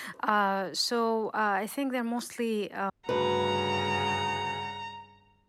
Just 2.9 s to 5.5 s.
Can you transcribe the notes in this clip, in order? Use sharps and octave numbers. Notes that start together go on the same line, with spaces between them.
D2 G2 C#3 B4 F#5 A#5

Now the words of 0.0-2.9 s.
Uh, so uh, I think they're mostly